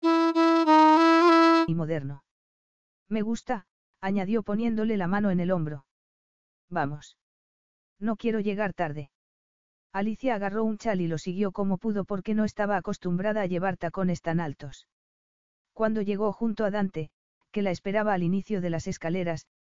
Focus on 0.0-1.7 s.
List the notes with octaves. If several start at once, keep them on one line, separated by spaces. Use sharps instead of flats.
E4
E4
D#4
E4
F4
E4